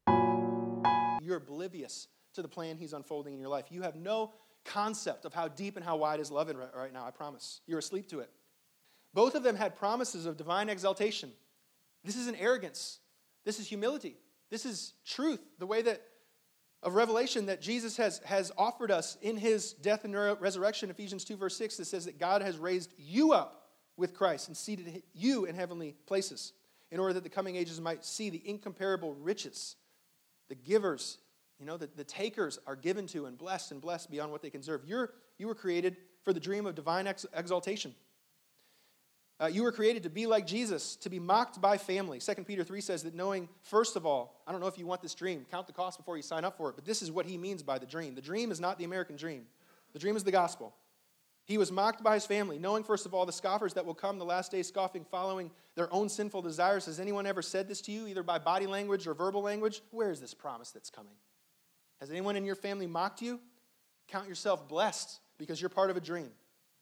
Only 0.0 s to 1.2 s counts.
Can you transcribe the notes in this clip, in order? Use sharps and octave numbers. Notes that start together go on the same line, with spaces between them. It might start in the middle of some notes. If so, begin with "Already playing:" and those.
A#2 F#3 G#5 B5
G#5 B5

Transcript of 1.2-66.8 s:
You're oblivious to the plan He's unfolding in your life. You have no concept of how deep and how wide His love is right now, I promise. You're asleep to it. Both of them had promises of divine exaltation. This is an arrogance, this is humility, this is truth, the way that of revelation that Jesus has, has offered us in his death and resurrection, Ephesians 2, verse 6, that says that God has raised you up with Christ and seated you in heavenly places in order that the coming ages might see the incomparable riches. The givers, you know, the, the takers are given to and blessed and blessed beyond what they can deserve. You're, you were created for the dream of divine ex- exaltation. Uh, you were created to be like Jesus, to be mocked by family. 2 Peter 3 says that knowing, first of all, I don't know if you want this dream, count the cost before you sign up for it, but this is what he means by the dream. The dream is not the American dream, the dream is the gospel. He was mocked by his family, knowing, first of all, the scoffers that will come the last day scoffing, following their own sinful desires. Has anyone ever said this to you, either by body language or verbal language? Where is this promise that's coming? Has anyone in your family mocked you? Count yourself blessed because you're part of a dream.